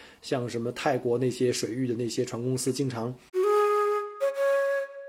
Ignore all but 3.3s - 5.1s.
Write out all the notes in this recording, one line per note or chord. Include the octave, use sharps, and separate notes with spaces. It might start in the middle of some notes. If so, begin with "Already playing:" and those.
F#4
G#4
C#5
C#5